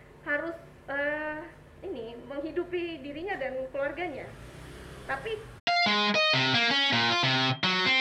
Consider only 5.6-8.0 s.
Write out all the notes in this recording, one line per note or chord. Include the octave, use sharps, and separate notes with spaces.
F5
G#3
D#5
C3
A#3
C#4
A#2
F4
C3
F#3
C4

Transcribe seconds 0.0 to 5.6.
harus uh, ini menghidupi dirinya dan keluarganya. Tapi